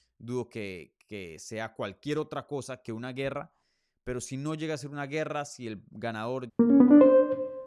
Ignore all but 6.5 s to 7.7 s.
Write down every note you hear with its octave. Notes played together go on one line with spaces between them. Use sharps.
A#3
C#4
B3
D4
C5